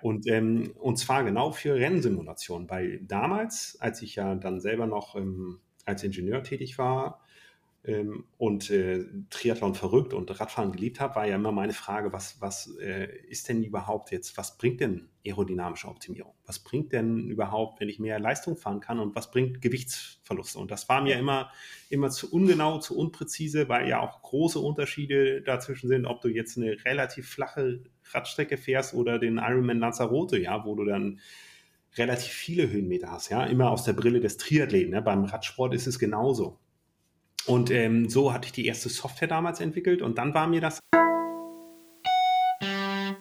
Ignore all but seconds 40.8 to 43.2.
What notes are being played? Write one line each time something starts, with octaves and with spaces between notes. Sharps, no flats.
E4
F#5
G3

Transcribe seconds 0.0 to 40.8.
Und, ähm, und zwar genau für Rennsimulationen, weil damals, als ich ja dann selber noch ähm, als Ingenieur tätig war, ähm, und äh, Triathlon verrückt und Radfahren geliebt habe, war ja immer meine Frage, was, was äh, ist denn überhaupt jetzt, was bringt denn aerodynamische Optimierung? Was bringt denn überhaupt, wenn ich mehr Leistung fahren kann und was bringt Gewichtsverluste? Und das war mir immer, immer zu ungenau, zu unpräzise, weil ja auch große Unterschiede dazwischen sind, ob du jetzt eine relativ flache Radstrecke fährst oder den Ironman Lanzarote, ja, wo du dann relativ viele Höhenmeter hast, ja, immer aus der Brille des Triathleten. Ne? Beim Radsport ist es genauso. Und ähm, so hatte ich die erste Software damals entwickelt und dann war mir das